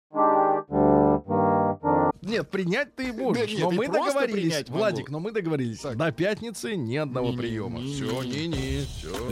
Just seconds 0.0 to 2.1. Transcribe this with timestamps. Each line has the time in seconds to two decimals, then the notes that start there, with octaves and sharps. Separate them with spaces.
0.13 D#3 G#3 D4 G4
0.70 D2 D3 G3
1.26 G2 D#3 A#3
1.82 F2 D#3 A#3 D4